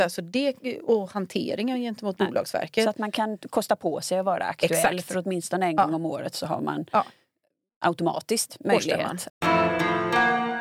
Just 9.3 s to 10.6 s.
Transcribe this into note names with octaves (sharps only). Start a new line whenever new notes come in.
F2 A2 E3 E4
A2 F3
A#3 F#5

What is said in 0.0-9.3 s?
här, så det, och hanteringen gentemot Nej. Bolagsverket. Så att man kan kosta på sig att vara aktuell Exakt. för åtminstone en Ja. gång om året så har man Ja. automatiskt möjlighet.